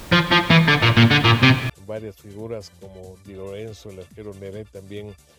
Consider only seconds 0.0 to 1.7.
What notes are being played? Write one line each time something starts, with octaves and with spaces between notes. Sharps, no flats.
F3
F3
E3
D3
A#2
A#2
D3
A#2
C3